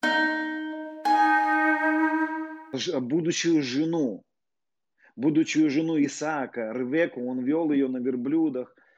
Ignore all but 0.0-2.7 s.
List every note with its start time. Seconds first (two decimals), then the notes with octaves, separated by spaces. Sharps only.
0.03 D#4
1.05 D#4 G#5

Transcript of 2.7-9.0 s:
будущую жену, будущую жену Исаака, Ревеку, он вел ее на верблюдах.